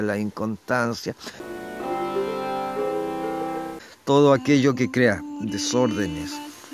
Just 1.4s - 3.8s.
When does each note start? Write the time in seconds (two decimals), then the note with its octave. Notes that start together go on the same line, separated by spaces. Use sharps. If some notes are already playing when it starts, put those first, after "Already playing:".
Already playing: B2 F#3 A3 D4 F4 F#4
1.80 D3 G3 C4 F4
1.92 F4
2.15 G4
2.28 A4
2.76 E3 G3 C4 G#4
3.23 A4
3.40 A#4
3.55 A#4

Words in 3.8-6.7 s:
todo aquello que crea desórdenes.